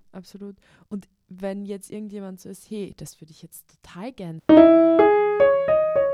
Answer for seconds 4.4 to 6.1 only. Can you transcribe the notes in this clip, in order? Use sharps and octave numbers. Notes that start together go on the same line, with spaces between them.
D#4
E4
G#4
C#5
D#5
C#5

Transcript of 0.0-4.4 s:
Absolut. Und wenn jetzt irgendjemand so ist, hey, das würde ich jetzt total gern